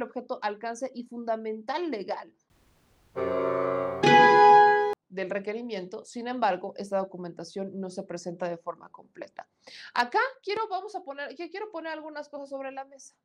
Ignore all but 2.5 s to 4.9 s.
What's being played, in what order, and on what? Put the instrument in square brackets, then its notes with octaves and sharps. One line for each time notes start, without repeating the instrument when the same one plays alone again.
[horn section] F#2 C3
[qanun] G#4 B4 [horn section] G#5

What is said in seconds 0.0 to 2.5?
objeto, alcance y fundamental legal